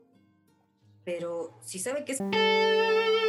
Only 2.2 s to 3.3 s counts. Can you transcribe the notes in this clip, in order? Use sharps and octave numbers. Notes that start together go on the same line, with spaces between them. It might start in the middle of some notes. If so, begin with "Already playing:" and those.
Already playing: G3 G4
A4